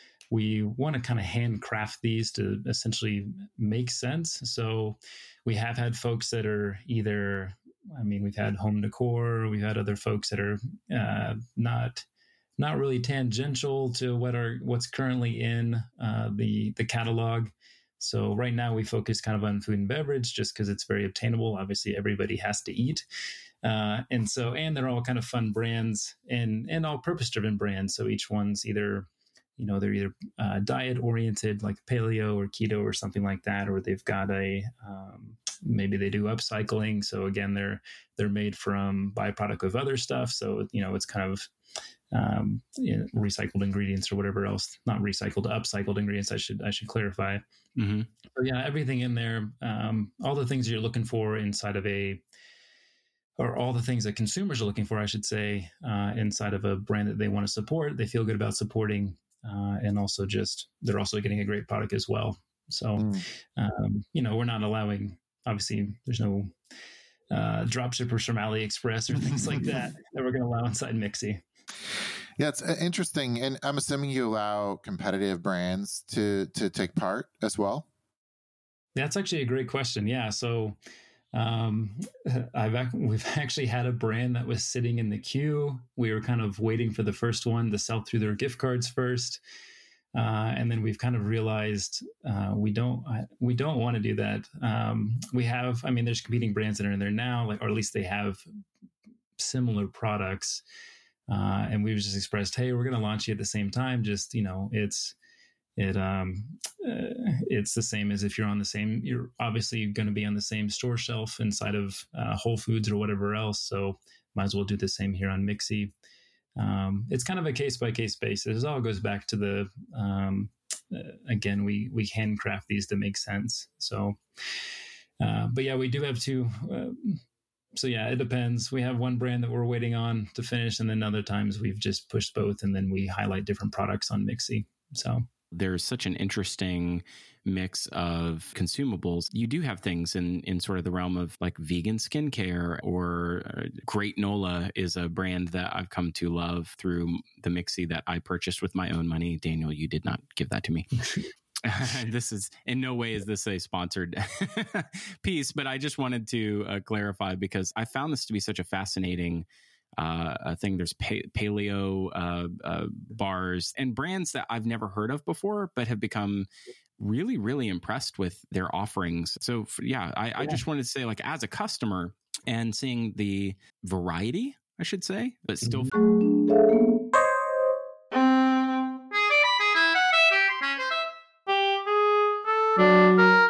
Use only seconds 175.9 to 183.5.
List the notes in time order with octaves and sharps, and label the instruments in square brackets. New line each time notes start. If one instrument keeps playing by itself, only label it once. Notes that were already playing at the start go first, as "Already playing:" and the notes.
[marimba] F#3 A3 G#4 C#6 F#6
D4
G#4 A4 C#5 E5 F5
A#3 B3
[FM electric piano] C5 C#5 D#5
[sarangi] C4
[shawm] G#4
D5
B5
G#4
E4
F#5
E5
G4
C6
C#4
C5
E5
[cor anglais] G4
G#4
A4
[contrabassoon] F#3 [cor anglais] D4
[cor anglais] A#4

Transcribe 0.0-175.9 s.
we want to kind of handcraft these to essentially make sense. So we have had folks that are either, I mean, we've had home decor, we've had other folks that are uh, not not really tangential to what are what's currently in uh, the the catalog. So right now we focus kind of on food and beverage just because it's very obtainable. Obviously, everybody has to eat. Uh, and so, and they're all kind of fun brands and, and all purpose driven brands. So each one's either, you know, they're either uh, diet oriented like paleo or keto or something like that, or they've got a, um, maybe they do upcycling. So again, they're, they're made from byproduct of other stuff. So, you know, it's kind of, um, you know, recycled ingredients or whatever else, not recycled, upcycled ingredients. I should I should clarify. Mm-hmm. So yeah, everything in there, um, all the things you're looking for inside of a, or all the things that consumers are looking for, I should say, uh, inside of a brand that they want to support. They feel good about supporting, uh, and also just they're also getting a great product as well. So, mm. um, you know, we're not allowing, obviously, there's no uh, drop shippers from AliExpress or things like that that we're going to allow inside Mixi. Yeah, it's uh, interesting, and I'm assuming you allow competitive brands to to take part as well. That's actually a great question. Yeah, so um, I've we've actually had a brand that was sitting in the queue. We were kind of waiting for the first one to sell through their gift cards first. Uh, and then we've kind of realized uh, we don't we don't want to do that. Um, we have, I mean, there's competing brands that are in there now, like or at least they have similar products. Uh, and we've just expressed, hey, we're going to launch you at the same time. Just you know, it's it um uh, it's the same as if you're on the same. You're obviously going to be on the same store shelf inside of uh, Whole Foods or whatever else. So might as well do the same here on Mixi um, it's kind of a case by case basis. It all goes back to the um, uh, again we we handcraft these to make sense. So, uh, but yeah, we do have two. Uh, so yeah, it depends. We have one brand that we're waiting on to finish, and then other times we've just pushed both, and then we highlight different products on Mixi. So there's such an interesting mix of consumables. You do have things in in sort of the realm of like vegan skincare or uh, Great Nola is a brand that I've come to love through the Mixi that I purchased with my own money. Daniel, you did not give that to me. this is in no way is this a sponsored piece, but I just wanted to uh, clarify because I found this to be such a fascinating uh, thing. There's pa- paleo uh, uh, bars and brands that I've never heard of before, but have become really, really impressed with their offerings. So, for, yeah, I, yeah. I just wanted to say, like, as a customer and seeing the variety I should say, but still mm-hmm.